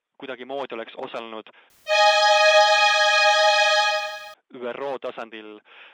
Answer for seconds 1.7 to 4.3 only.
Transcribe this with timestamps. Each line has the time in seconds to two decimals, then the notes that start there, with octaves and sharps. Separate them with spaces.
1.85 D#5 G#5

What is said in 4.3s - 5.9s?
ÜRO tasandil